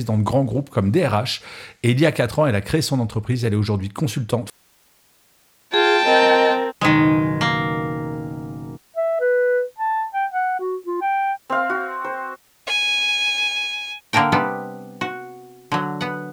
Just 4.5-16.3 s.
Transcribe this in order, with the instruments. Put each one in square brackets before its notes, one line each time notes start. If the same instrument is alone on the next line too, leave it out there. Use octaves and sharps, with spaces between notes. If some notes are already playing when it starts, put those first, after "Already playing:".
[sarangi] F4 [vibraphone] G#4 [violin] G5 A5
[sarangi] C4 [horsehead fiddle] A#4 [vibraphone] D#5
[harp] F#1 B2 D#4 [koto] D#3 G#3
[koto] A#3
[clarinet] E5
B4
A5
G5
F#5
F#4
F4
G5
[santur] C4 F5
F#4
C5
[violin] G#5
[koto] D3 A#3 D4 A#4 G5
C3 G3 B3 D4
F#4
D3 F#3
B3 F#5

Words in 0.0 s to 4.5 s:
dans de grands groupes comme DRH et il y a 4 ans elle a créé son entreprise, elle est aujourd'hui consultante,